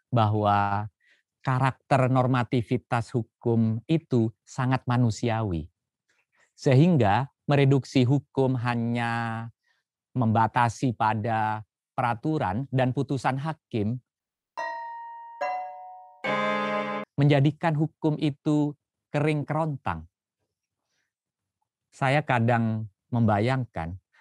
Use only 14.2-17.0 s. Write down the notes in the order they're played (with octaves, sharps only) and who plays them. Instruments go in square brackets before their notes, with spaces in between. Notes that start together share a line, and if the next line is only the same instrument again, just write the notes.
[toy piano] E5 B5 [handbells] A#5
[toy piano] D5 F#5 B5
[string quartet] D3 G#3 [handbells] C5 D#5 [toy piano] G5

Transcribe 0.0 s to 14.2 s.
bahwa karakter normativitas hukum itu sangat manusiawi. Sehingga mereduksi hukum hanya membatasi pada peraturan dan putusan hakim